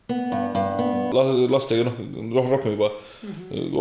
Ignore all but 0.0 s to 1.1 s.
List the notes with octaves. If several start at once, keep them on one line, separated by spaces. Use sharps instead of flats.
B3
G2
G2
B3